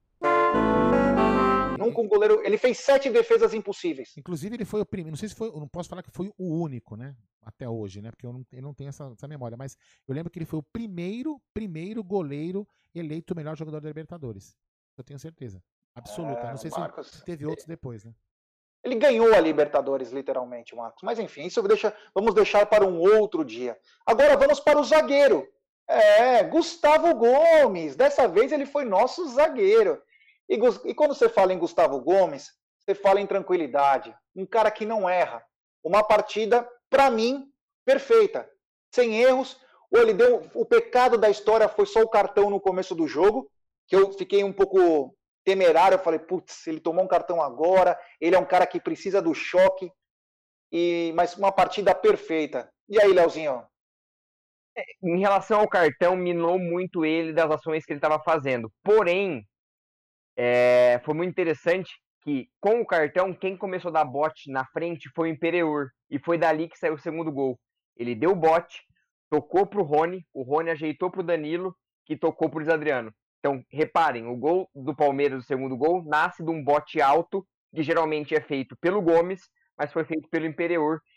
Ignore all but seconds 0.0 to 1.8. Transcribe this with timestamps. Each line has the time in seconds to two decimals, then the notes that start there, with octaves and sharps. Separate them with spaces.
0.23 D3 F4
0.54 A1 A3 B4
0.74 G1
0.92 C#4
1.16 A3 G4
1.33 C4